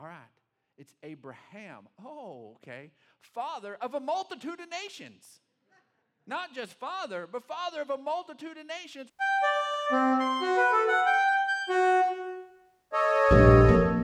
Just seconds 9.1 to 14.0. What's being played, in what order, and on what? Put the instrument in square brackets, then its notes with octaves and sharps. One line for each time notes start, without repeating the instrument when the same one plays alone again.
[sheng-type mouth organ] G5
D5
C4
C6
F#4
B4
A4
F#5
G5
G6
F#4
[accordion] A4 C#5 D#5
[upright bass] A#1 F4 [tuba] G2
[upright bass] F3 C4 [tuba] A#3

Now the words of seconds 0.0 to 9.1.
All right. It's Abraham. Oh, okay. Father of a multitude of nations. Not just father, but father of a multitude of nations.